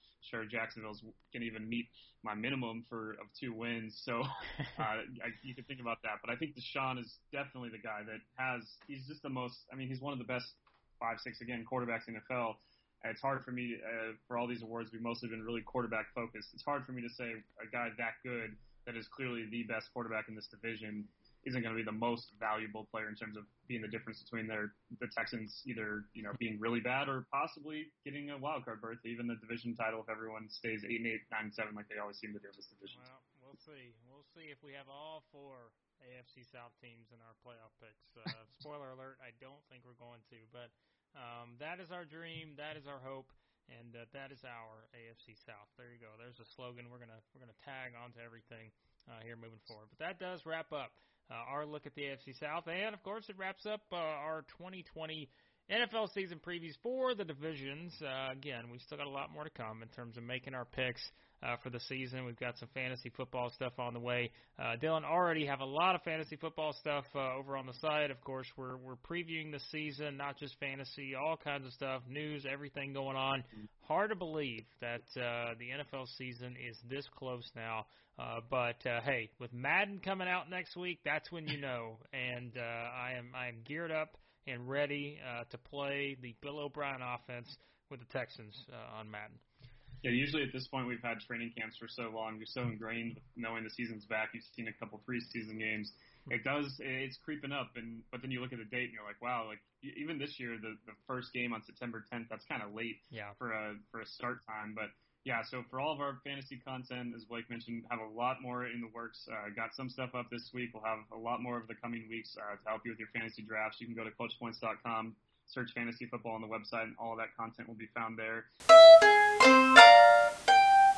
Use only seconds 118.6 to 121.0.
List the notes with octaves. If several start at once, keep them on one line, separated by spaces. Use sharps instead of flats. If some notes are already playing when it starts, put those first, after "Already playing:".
E5
G#4
C4 C5 C6
D5 F5 A#5
G5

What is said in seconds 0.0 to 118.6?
sure Jacksonville's can even meet my minimum for of two wins. So uh, I, you can think about that. But I think Deshaun is definitely the guy that has. He's just the most. I mean, he's one of the best five, six again quarterbacks in the NFL. It's hard for me uh, for all these awards. We've mostly been really quarterback focused. It's hard for me to say a guy that good that is clearly the best quarterback in this division isn't going to be the most valuable player in terms of being the difference between their the Texans either you know being really bad or possibly getting a wild card berth, even the division title if everyone stays eight and eight, nine and seven like they always seem to do in this division. Well, we'll see. We'll see if we have all four AFC South teams in our playoff picks. Uh, spoiler alert: I don't think we're going to, but um, that is our dream. That is our hope. And uh, that is our AFC South. There you go. There's a slogan. We're gonna we're gonna tag onto everything uh, here moving forward. But that does wrap up uh, our look at the AFC South, and of course, it wraps up uh, our 2020 NFL season previews for the divisions. Uh, again, we've still got a lot more to come in terms of making our picks uh, for the season. We've got some fantasy football stuff on the way. Uh, Dylan already have a lot of fantasy football stuff uh, over on the side. Of course, we're we're previewing the season, not just fantasy, all kinds of stuff, news, everything going on. Hard to believe that uh, the NFL season is this close now. Uh, but uh, hey, with Madden coming out next week, that's when you know. And uh, I am I am geared up and ready uh, to play the Bill O'Brien offense with the Texans uh, on Madden. Yeah, usually at this point we've had training camps for so long. You're so ingrained with knowing the season's back. You've seen a couple preseason games. It does. It's creeping up, and but then you look at the date and you're like, wow, like even this year, the the first game on September 10th, that's kind of late yeah. for a for a start time. But yeah, so for all of our fantasy content, as Blake mentioned, have a lot more in the works. Uh, got some stuff up this week. We'll have a lot more over the coming weeks uh, to help you with your fantasy drafts. You can go to clutchpoints.com, search fantasy football on the website, and all of that content will be found there.